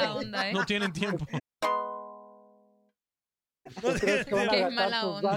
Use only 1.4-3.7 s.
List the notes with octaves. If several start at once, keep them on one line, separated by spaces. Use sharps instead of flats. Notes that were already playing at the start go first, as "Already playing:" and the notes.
G#3 B3 C6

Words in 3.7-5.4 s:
¿Tú crees que van a Qué mala onda.